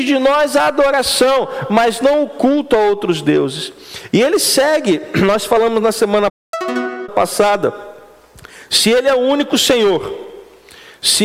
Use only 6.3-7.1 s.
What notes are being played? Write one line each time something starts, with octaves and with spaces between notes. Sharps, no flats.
E5
F#4
B3
F#4